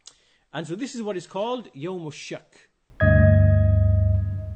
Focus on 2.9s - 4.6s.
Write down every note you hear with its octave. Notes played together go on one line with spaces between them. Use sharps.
D2 G2 D#5 G#6